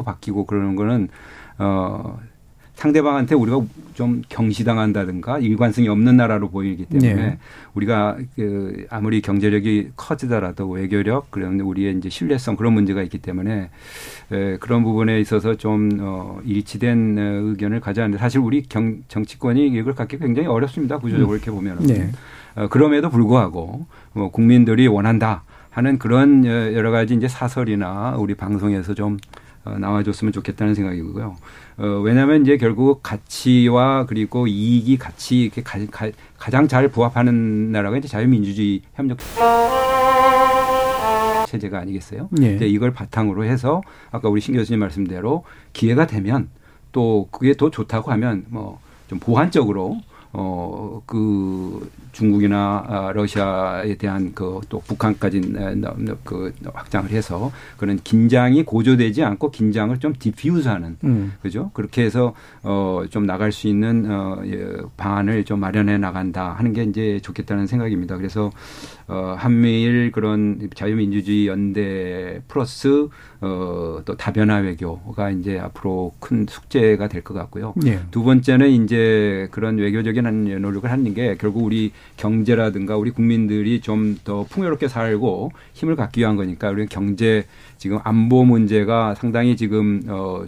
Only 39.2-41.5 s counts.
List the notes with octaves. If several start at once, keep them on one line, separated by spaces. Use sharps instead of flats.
A#3
C4
C4
A3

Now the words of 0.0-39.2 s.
바뀌고 그러는 거는 어 상대방한테 우리가 좀 경시당한다든가 일관성이 없는 나라로 보이기 때문에 네. 우리가 그 아무리 경제력이 커지더라도 외교력 그런 우리의 이제 신뢰성 그런 문제가 있기 때문에 에, 그런 부분에 있어서 좀 어, 일치된 어, 의견을 가져야 하는데 사실 우리 경, 정치권이 이걸 갖기 굉장히 어렵습니다 구조적으로 음. 이렇게 보면은 네. 어, 그럼에도 불구하고 뭐 국민들이 원한다 하는 그런 여- 여러 가지 이제 사설이나 우리 방송에서 좀 어, 나와줬으면 좋겠다는 생각이고요. 어, 왜냐하면 이제 결국 가치와 그리고 이익이 같이 이렇게 가, 장잘 부합하는 나라가 이제 자유민주주의 협력